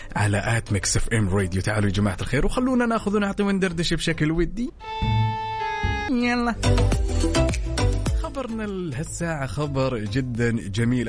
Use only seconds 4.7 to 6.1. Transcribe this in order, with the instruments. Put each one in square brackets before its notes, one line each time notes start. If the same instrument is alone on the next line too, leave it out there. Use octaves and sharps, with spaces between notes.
[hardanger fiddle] A4
[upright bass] A2
[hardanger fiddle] G#4
[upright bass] F#2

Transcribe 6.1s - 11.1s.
يلا. خبرنا لهالساعة خبر جدا جميل.